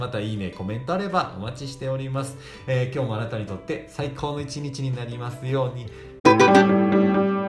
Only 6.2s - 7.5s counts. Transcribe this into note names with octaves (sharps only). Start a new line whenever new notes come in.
A2 G4 B4
G4 B4
G3
D4 G4
G3
G3
G3